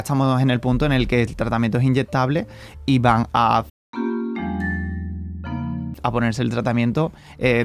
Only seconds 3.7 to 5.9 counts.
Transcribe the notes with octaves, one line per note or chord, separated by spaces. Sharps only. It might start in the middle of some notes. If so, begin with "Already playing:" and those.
A#3 B3 C#4 F4 G4
E2 F3 G3 A3 D4
A6 A#6
C#3 F3 A#3 B3 D#4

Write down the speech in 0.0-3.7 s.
estamos en el punto en el que el tratamiento es inyectable y van a,